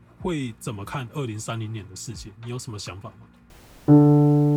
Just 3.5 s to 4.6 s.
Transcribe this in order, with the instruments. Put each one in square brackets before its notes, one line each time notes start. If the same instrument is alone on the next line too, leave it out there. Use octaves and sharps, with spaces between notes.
[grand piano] D3